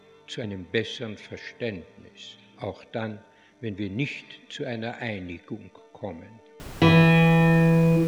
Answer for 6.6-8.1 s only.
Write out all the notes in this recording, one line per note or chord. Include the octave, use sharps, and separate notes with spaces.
E3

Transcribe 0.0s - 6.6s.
zu einem besseren Verständnis, auch dann, wenn wir nicht zu einer Einigung kommen.